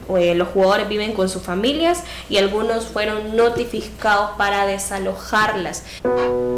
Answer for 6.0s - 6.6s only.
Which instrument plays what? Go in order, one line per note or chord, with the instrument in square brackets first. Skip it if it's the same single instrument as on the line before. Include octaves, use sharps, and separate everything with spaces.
[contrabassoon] B2 [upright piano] B3